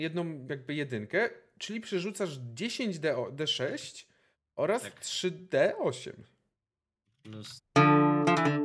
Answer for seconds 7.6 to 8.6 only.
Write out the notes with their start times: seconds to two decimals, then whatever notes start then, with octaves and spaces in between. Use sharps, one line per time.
7.76 D3 F3
8.27 F3
8.37 E3
8.45 D3